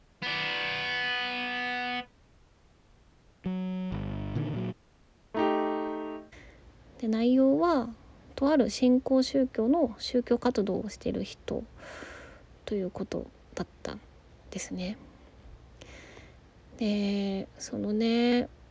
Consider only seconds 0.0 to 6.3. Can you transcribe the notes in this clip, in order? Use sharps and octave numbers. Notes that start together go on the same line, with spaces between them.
B3 D5
F#3
G1
A#2 D3 D#3
A#2 F#3
A3 D#4 G4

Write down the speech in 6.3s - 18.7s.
で内容はとある新興宗教の宗教活動をしている人ということだったんですね。でそのね